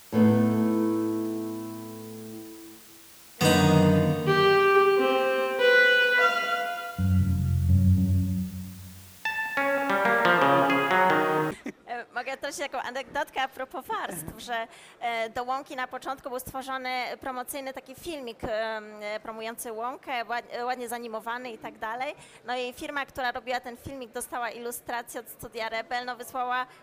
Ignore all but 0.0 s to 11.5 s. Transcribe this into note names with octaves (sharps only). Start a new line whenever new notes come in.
A2 A3 B3 D#4
F#2 D3 D#3 A#3 B3 D#4
G4
C4
B4
F5
F#2
F1
F#2
F#2
A5
C#4
G3
A#3
F3
C#3
G#4
F#3
D#3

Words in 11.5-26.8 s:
E, Mogę też jako anegdotkę a propos warstw, że e, do Łąki na początku był stworzony promocyjny taki filmik promujący Łąkę, ład- ładnie zanimowany i tak dalej. No i firma, która robiła ten filmik, dostała ilustrację od Studia Rebel, no wysłała